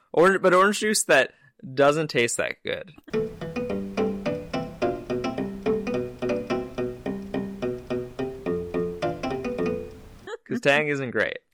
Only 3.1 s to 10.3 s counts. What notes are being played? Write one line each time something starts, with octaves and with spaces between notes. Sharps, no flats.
E3 A3
E3
B3
G2
G2 A3 C4
E3 B3 D4
E3 C4 E4
B2 D4 F4
B2
C4 E4
C2
C2 A3
B3
B2
B2
B3 D4
B2 C4 E4
B2
C2
C2
B2
B2
C3
F2
F2
E3 D4 F4
C4 E4
C3
B3
F2
B3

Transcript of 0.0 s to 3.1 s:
Orange, but orange juice that doesn't taste that good